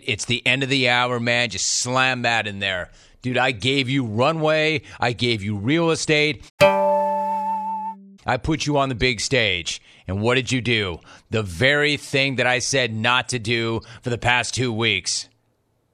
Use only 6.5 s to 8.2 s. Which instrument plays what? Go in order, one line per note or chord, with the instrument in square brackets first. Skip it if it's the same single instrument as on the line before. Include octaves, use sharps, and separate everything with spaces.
[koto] G3 [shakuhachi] A5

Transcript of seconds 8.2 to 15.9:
I put you on the big stage. And what did you do? The very thing that I said not to do for the past two weeks